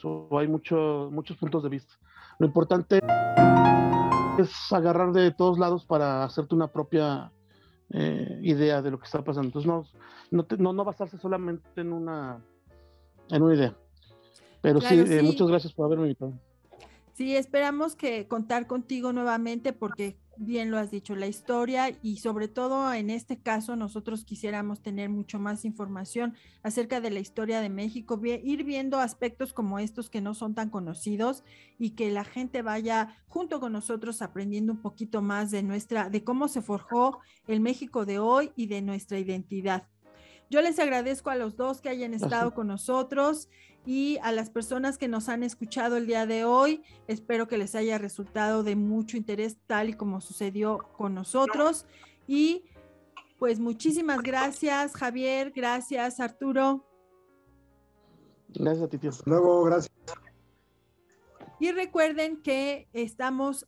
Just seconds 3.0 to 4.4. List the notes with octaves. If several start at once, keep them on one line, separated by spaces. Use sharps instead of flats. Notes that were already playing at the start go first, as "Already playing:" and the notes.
Already playing: A#2 D#5
F5
C2 C3 F3 F5
A#5
G#5
A#5
C6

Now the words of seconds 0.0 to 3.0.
o hay muchos puntos de vista. Lo importante